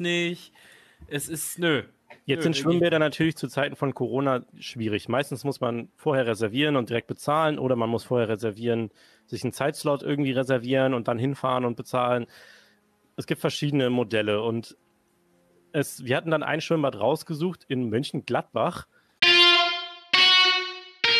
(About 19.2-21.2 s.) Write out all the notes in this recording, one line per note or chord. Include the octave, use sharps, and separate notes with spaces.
F4
F#4
A#4